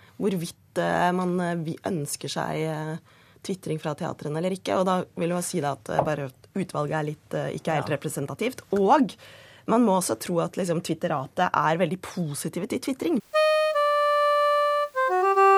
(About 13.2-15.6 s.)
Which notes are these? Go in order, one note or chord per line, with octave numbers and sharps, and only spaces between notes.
D#5
D5
C5
F#4
G4
G4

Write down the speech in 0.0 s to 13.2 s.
Hvorvidt man vi ønsker seg tvitring fra teatrene eller ikke. Og da vil jeg si at eh, bare utvalget er litt eh, ikke er helt representativt. Og man må også tro at liksom, Twitteratet er veldig positive til tvitring.